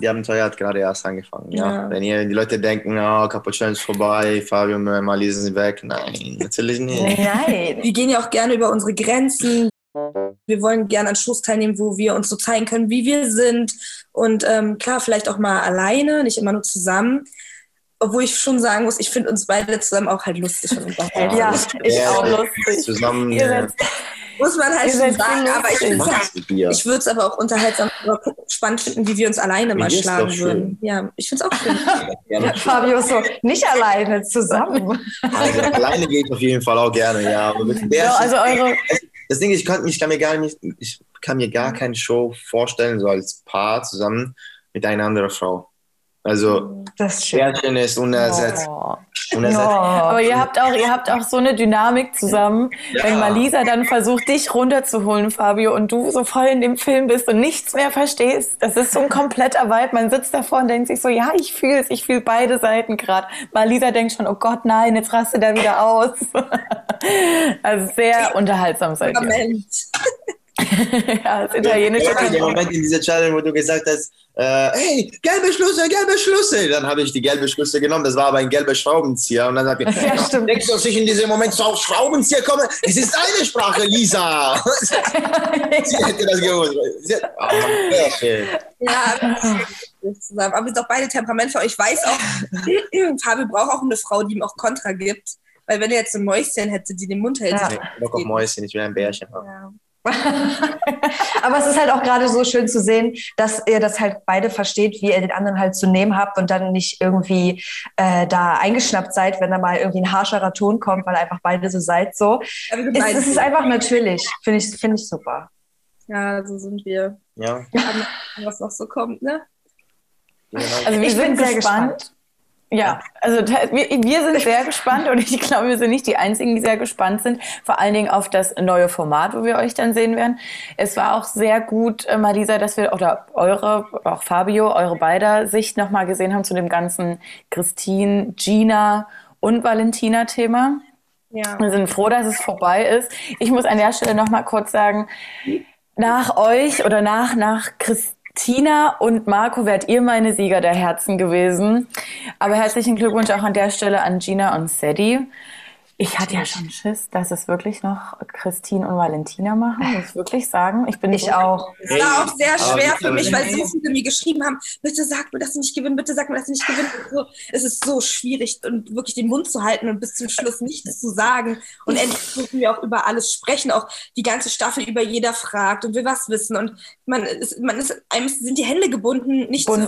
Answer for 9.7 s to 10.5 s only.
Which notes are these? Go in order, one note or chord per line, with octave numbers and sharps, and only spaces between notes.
D3
G2